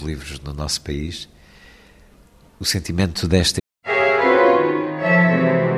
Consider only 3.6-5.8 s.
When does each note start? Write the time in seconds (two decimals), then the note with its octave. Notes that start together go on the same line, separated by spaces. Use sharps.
3.85 G4 G#4 A#4 C#5 E5 F5
4.18 C4 C#4 F4 F#4 B4 C#5
4.53 D#3
4.99 F3 A4 C#5 E5
5.30 C3 E3 G#3 F#4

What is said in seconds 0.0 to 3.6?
livros no nosso país. O sentimento desta